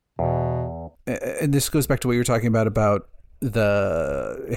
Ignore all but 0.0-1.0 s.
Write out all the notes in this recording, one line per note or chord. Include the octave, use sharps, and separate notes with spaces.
E2 B2